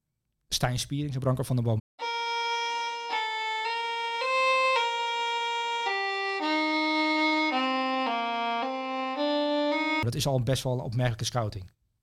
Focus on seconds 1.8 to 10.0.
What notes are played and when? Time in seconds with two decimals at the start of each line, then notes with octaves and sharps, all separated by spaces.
2.00 A#4
3.10 A4
3.65 A#4
4.21 C5
4.75 A#4
5.87 G4
6.41 D#4
7.52 C4
8.06 A#3
8.62 C4
9.17 D4
9.72 D#4